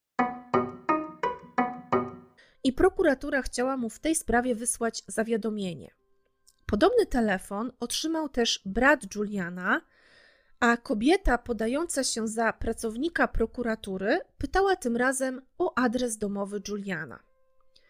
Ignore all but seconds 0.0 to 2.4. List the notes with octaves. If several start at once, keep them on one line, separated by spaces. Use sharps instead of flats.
B3
B2
D#4
B4
B3
B2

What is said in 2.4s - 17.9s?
i prokuratura chciała mu w tej sprawie wysłać zawiadomienie. Podobny telefon otrzymał też brat Juliana, a kobieta podająca się za pracownika prokuratury pytała tym razem o adres domowy Juliana.